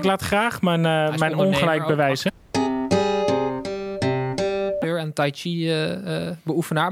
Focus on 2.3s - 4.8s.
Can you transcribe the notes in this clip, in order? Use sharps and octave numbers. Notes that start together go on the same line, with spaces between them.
C3 G#4
G3 G#4
C3
G3
C3
G3